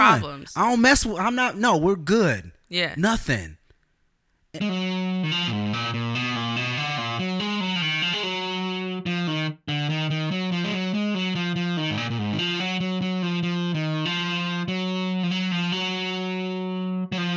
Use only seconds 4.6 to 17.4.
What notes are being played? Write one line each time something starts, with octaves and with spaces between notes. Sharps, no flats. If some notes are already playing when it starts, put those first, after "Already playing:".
G#3
F#3
D#3
F3
A#2
G#2
A#2
A#2
B2
A#2
B2
D3
A#2
F#3
G#3
F#3
F3
D#3
F3
G#3
F#3
F3
D#3
D3
D#3
D#3
F#3
F3
G#3
F#3
G#3
F#3
F3
F3
D#3
G#2
A#2
A#2
G#2
D#3
F3
F#3
F#3
F#3
F3
F3
D#3
F3
F#3
F3
F#3
F3
F#3
F#3
F3